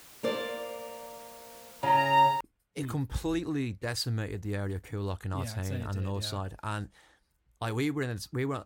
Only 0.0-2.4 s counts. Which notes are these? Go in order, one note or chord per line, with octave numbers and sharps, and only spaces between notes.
A#3 C5 D5
C#3 A#5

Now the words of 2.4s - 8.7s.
it completely decimated the area of Coolock and Yeah, Artane it and the did, north yeah. side. And like we were in, we were.